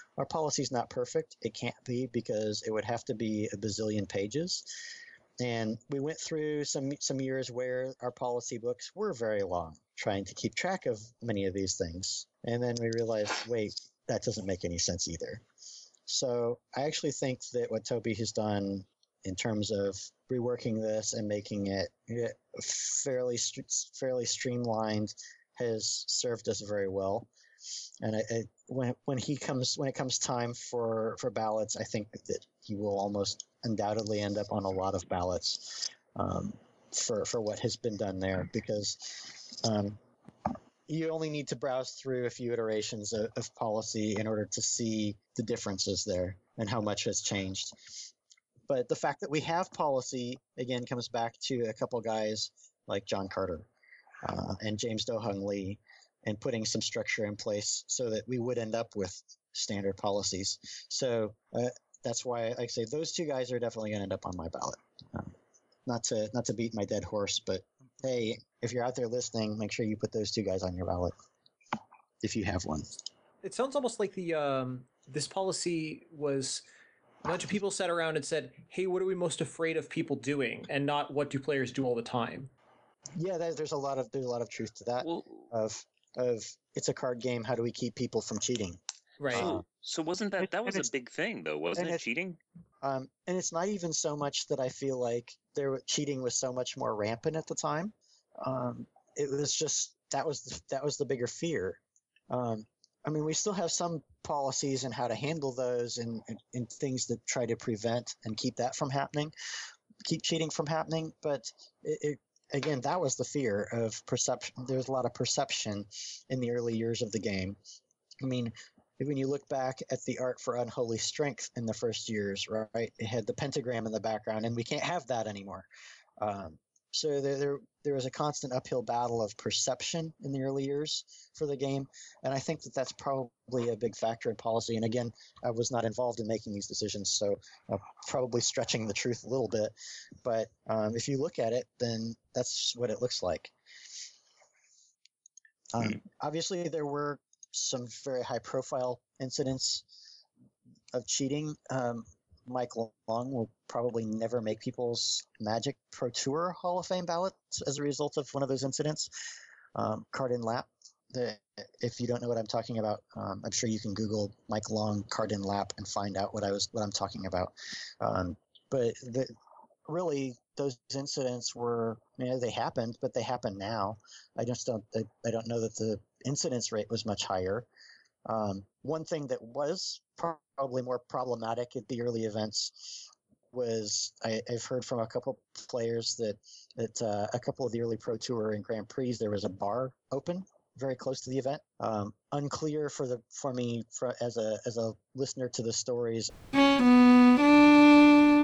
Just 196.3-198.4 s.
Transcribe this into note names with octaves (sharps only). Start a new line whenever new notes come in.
C#4
B3
D4